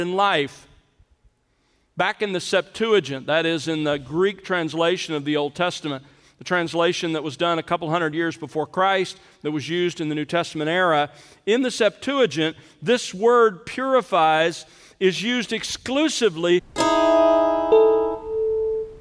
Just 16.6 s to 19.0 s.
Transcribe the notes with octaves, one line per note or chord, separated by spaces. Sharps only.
D#4 E4 G#4
A4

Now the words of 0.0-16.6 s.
and life. Back in the Septuagint, that is in the Greek translation of the Old Testament, the translation that was done a couple hundred years before Christ, that was used in the New Testament era, in the Septuagint, this word purifies is used exclusively